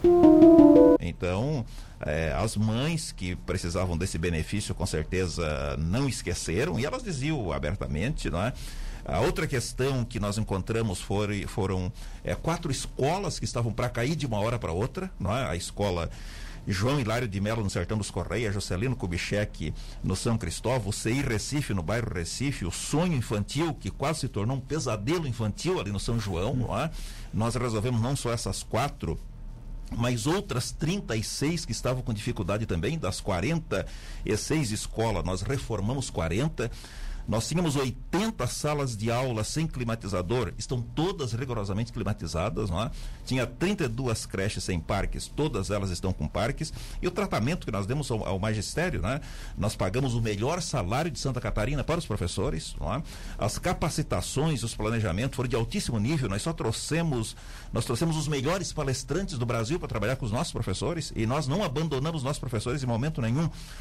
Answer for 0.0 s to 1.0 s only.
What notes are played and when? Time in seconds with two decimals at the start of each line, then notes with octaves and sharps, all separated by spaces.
0.04 F4
0.23 D#4
0.42 E4
0.58 D4
0.76 B4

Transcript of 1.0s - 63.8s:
Então, é, as mães que precisavam desse benefício com certeza não esqueceram e elas diziam abertamente, não é? A outra questão que nós encontramos foram é, quatro escolas que estavam para cair de uma hora para outra, não é? A escola João Hilário de Melo no Sertão dos Correias, Jocelino Kubitschek no São Cristóvão, CI Recife no bairro Recife, o sonho infantil que quase se tornou um pesadelo infantil ali no São João, não é? Nós resolvemos não só essas quatro mas outras 36 que estavam com dificuldade também, das 46 escolas, nós reformamos 40. Nós tínhamos 80 salas de aula sem climatizador, estão todas rigorosamente climatizadas, não é? Tinha 32 creches sem parques, todas elas estão com parques. E o tratamento que nós demos ao, ao magistério, né? Nós pagamos o melhor salário de Santa Catarina para os professores, não é? As capacitações, os planejamentos foram de altíssimo nível. Nós só trouxemos, nós trouxemos os melhores palestrantes do Brasil para trabalhar com os nossos professores e nós não abandonamos os nossos professores em momento nenhum.